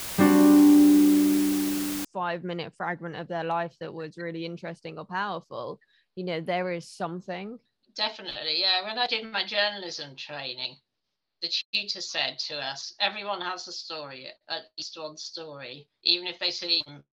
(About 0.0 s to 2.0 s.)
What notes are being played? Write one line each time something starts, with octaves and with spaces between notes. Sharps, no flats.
G3 C4 D4 F#4